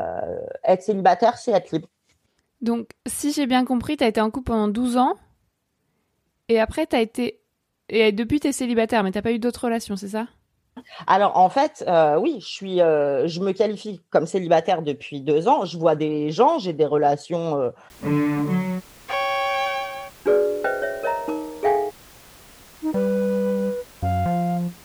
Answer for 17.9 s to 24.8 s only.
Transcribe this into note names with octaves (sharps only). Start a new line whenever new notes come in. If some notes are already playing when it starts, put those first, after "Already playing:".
D3
F#3
C#5 G5
D4 F#4 G#4 B4 D5
B4 C5 D#5 E5 G5
C#5 E5
A#4 C#5 D#5 E5 A#5
D#4 A#4 D6
G#4 A4 E5 F5 G5 G#5
D#4
G3 B4
F#2 F5
F3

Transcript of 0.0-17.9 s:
être célibataire, c'est être libre. Donc, si j'ai bien compris, tu as été en couple pendant 12 ans et après, tu as été. Et depuis, tu es célibataire, mais t'as pas eu d'autres relations, c'est ça? Alors en fait, euh, oui, je suis, euh, je me qualifie comme célibataire depuis deux ans. Je vois des gens, j'ai des relations euh,